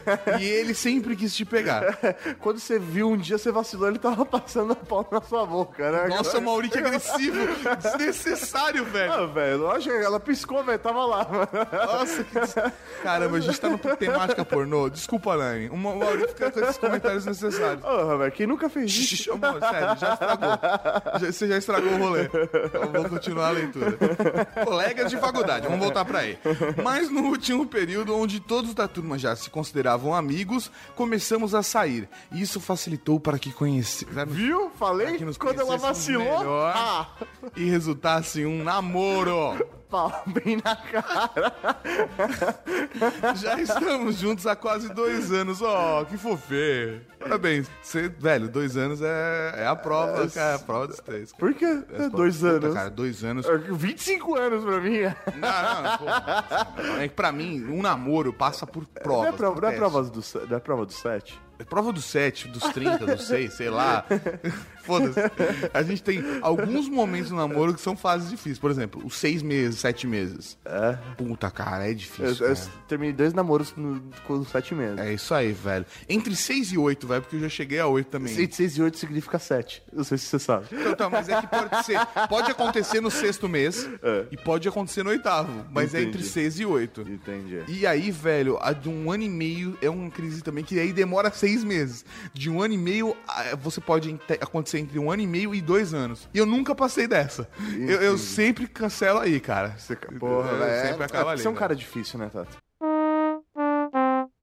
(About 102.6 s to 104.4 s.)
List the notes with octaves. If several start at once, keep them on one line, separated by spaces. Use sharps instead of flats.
D#4
D4
C4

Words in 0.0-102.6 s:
e ele sempre quis te pegar. Quando você viu um dia, você vacilou, ele tava passando a pau na sua boca, né? Nossa, Mauri, que agressivo. Desnecessário, velho. Ah, velho, lógico, ela piscou, velho, tava lá, mano. Nossa, que... Caramba, a gente tá no temática pornô. Desculpa, Lani. O Ma- o Mauri fica com esses comentários necessários. Porra, velho, quem nunca fez isso? Amor, sério, já estragou. Já- você já estragou o rolê. Eu vou continuar a leitura. Colegas de faculdade, vamos voltar pra aí. Mas no último período, onde todos da turma já se consideravam amigos, começamos a sair. E isso facilitou para que conhecêssemos. Viu? Falei? Quando ela conhecêssemos vacilou, ah, E resultasse um namoro. Pau bem na cara. Já estamos juntos há quase dois anos. Ó, que fofê. Parabéns. Você, velho, dois anos é, é a prova, cara. É a prova dos três. Por quê? É, dois Puta, anos. Cara, dois anos. É, 25 anos pra mim. Não, não, pô. É que pra mim, um namoro passa por provas. Não é prova, não é testes. prova do, não é prova do 7? É prova dos 7, dos 30, dos 6, sei lá. Foda-se. A gente tem alguns momentos no namoro que são fases difíceis. Por exemplo, os 6 meses, 7 meses. É. Puta, cara, é Eu, difícil. eu cara. terminei dois namoros no, com 7 meses. É isso aí, velho. Entre 6 e 8, velho, porque eu já cheguei a 8 também. 6, 6 e 8 significa 7. Não sei se você sabe. Então, tá, mas é que pode ser. Pode acontecer no sexto mês É. e pode acontecer no oitavo. Mas é Entendi. entre 6 e 8. Entendi. E aí, velho, a de um ano e meio é uma crise também, que aí demora seis meses. De um ano e meio, você pode acontecer entre um ano e meio e dois anos. E eu nunca passei dessa. Eu, eu sempre cancelo aí, cara. Você, porra, eu velho. sempre acabo é, ali. Você é um velho. cara difícil, né, Tato?